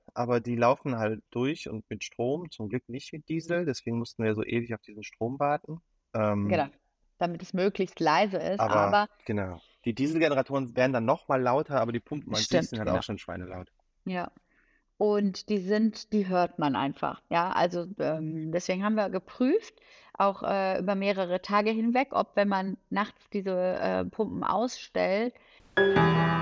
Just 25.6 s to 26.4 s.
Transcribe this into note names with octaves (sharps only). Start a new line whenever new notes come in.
G3 G#6
E2
E3